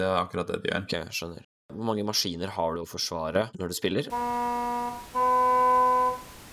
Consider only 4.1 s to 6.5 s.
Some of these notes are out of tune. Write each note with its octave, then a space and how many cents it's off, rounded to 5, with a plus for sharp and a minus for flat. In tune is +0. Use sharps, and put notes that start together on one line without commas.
B3 -40
B3 +35